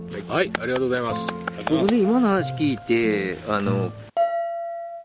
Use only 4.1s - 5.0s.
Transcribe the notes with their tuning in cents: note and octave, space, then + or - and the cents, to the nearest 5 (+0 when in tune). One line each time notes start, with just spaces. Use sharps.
F5 -45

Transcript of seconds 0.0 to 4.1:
はい。ありがとうございます。僕ね今の話聞いてあの